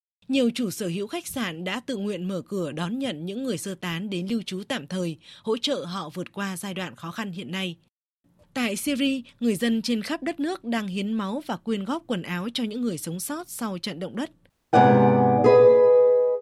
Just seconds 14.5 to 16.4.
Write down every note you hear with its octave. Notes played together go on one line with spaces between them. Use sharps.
G#2 C3 B3 D5 F#5 G#5
G#4 B4 D#5